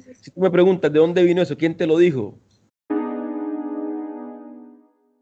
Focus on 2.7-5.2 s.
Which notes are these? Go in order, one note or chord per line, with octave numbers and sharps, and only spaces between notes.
B3 D4 D#4 G#4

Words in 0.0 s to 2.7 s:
si tú me preguntas de dónde vino eso, ¿quién te lo dijo?